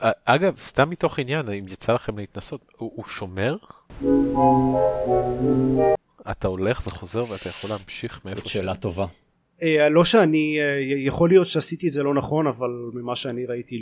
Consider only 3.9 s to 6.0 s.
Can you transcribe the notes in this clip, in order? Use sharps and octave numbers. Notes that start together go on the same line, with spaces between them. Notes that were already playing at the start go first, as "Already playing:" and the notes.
B2 C#4 E4 G#4 B4
C3 C5 F5 G#5 B5
A4 C5 D#5 G#5
B2 F#4 A4 D5 F#5
C3 D4 F4 A4
G4 A#4 D#5 G5